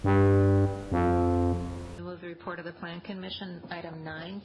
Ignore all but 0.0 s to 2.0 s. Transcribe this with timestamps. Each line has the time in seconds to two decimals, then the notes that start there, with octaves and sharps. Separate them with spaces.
0.04 G2
0.92 F2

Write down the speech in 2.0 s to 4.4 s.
Move the report of the Plan Commission, item nine,